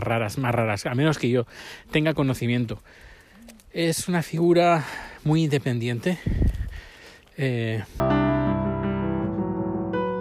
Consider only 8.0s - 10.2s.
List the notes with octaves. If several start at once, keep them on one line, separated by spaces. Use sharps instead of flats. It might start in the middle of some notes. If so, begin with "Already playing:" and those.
Already playing: C2 C3 G3 E4 G4
C2 D4
C2 E4
G2 E4
G3
G3
E3
A2
F#3
A2
F#3
F#3 B4